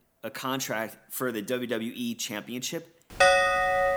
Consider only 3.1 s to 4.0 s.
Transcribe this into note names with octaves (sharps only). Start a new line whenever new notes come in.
C#5 F#5 D#6 A#6 B6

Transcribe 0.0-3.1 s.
a contract for the WWE Championship.